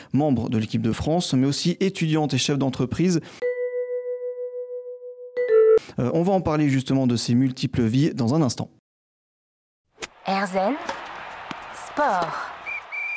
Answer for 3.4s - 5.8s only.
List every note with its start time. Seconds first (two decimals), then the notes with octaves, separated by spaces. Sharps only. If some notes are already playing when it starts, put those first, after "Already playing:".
3.42 B4
5.37 B4
5.49 A4